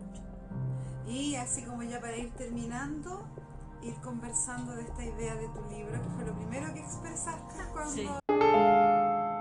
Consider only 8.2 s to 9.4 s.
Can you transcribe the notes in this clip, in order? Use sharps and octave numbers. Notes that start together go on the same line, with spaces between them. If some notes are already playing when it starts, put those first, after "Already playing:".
D4 G#4
A4
G#3 F5
F5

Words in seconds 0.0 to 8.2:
mucho. Y así como ya para ir terminando, ir conversando de esta idea de tu libro, que fue lo primero que expresaste cuando, Sí.